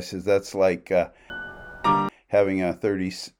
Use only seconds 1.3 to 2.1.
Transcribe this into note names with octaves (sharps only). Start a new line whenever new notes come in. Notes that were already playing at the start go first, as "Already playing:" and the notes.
Already playing: F#6
D3 G3 A#3 A#5 D6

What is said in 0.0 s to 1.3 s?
says that's like uh,